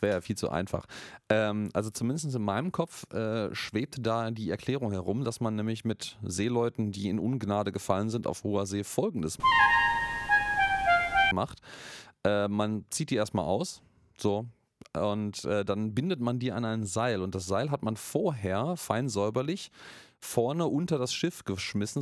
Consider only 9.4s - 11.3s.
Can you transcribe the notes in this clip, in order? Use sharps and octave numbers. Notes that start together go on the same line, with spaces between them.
C6
A#5
G#5
A#5
G#5
G5
F5
G5